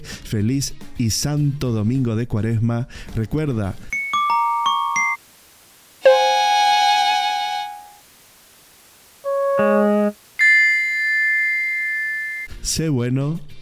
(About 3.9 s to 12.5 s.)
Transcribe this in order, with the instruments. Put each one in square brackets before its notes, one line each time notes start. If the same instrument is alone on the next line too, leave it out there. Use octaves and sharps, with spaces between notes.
[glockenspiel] C#7
D6
A#5
C#6
C7
[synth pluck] C5 [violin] F#5 G#5
[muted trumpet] C#5
[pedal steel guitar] G#3
[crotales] A6 C7